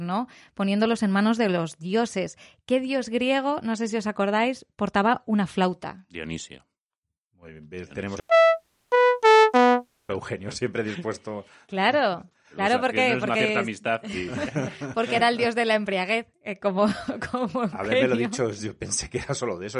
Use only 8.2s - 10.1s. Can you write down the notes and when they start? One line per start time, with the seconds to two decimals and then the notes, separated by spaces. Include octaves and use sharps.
8.31 E5
8.92 B4
9.24 A4
9.54 B3